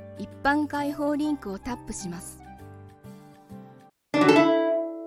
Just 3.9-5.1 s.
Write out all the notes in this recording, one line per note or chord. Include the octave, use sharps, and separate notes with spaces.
D4
F#3
A4
E4